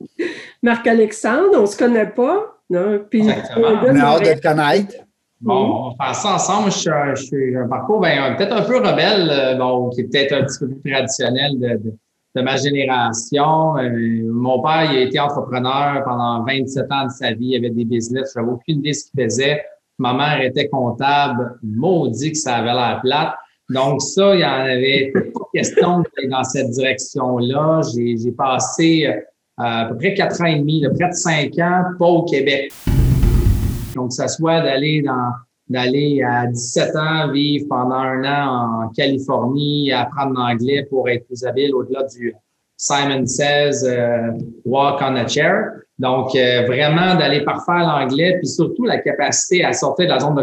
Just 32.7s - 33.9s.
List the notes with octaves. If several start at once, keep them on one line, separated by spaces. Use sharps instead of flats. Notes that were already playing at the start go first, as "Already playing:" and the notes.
C#3
C3
A#2
A#2
A#2
G#2
A#2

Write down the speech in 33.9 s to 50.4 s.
Donc, ça soit d'aller dans d'aller à 17 ans vivre pendant un an en Californie, apprendre l'anglais pour être plus habile au-delà du Simon Says, Walk on a Chair. Donc, vraiment d'aller parfaire l'anglais, puis surtout la capacité à sortir de la zone de